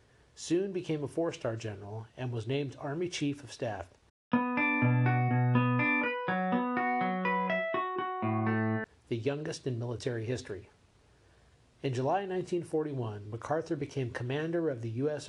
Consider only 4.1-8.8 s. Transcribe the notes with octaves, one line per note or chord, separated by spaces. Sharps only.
B3
D4
B2
F#4
B2
B3
D4
B4
F#3
B3
F#4
F#3
B4
E5
F#4
F#4
A2
A3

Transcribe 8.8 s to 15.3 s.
the youngest in military history. In July 1941, MacArthur became commander of the U.S.